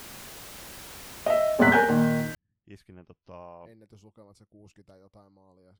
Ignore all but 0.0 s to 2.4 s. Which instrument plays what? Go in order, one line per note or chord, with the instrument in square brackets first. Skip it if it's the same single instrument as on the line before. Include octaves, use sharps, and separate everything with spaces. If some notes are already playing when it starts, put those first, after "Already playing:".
[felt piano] D#5 E5
D#1 G#1 E2 E5 F#6 B6
A#4 G#5 G6
A#2 D#3